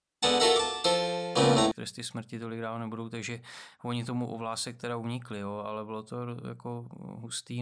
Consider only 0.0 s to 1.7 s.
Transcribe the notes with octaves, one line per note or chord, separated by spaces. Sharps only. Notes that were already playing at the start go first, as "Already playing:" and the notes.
D3 G#3 B3 F#5 A5
F4 F#4 A4 A#4 E5 F#5
A5 D6
F3 A4 C5
C#2 A#2 C#3 F3 B3 C4
A2 A3 A#5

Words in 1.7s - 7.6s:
tresty smrti tolik dál nebudou, takže oni tomu ovlásek teda unikli, jo, ale bylo to jako hustý.